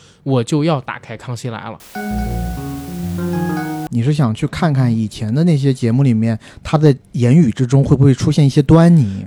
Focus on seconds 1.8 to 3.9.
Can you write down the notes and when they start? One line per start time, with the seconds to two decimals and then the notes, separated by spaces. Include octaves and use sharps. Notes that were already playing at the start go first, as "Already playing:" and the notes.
1.95 G#3 F#5
2.11 A#1
2.19 F#5
2.27 A#1
2.41 D#2
2.57 C#3
2.72 D#2
2.88 F3
3.03 F#2
3.18 F3
3.33 D#3 G#5
3.49 D#3
3.57 F#5
3.65 D#3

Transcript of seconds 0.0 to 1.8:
我就要打开《康熙来了》。